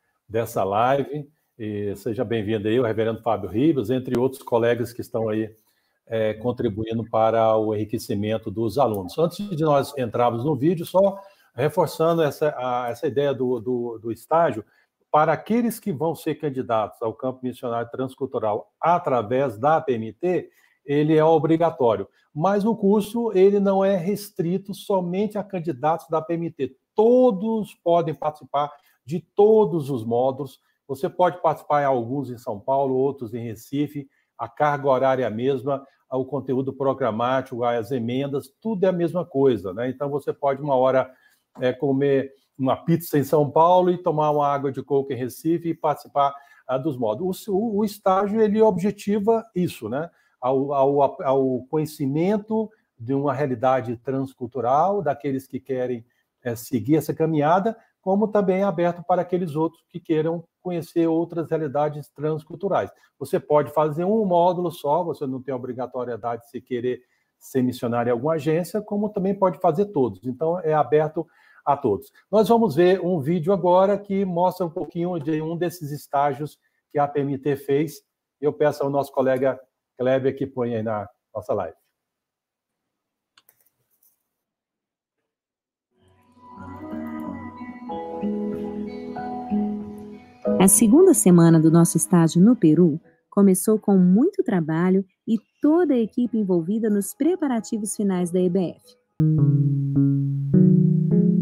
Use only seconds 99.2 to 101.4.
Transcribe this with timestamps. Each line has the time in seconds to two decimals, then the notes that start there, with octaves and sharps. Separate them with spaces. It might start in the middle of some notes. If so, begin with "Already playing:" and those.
Already playing: D#3
99.38 C#3
99.96 C#3
100.54 D#3 F#3
101.11 F3 G#3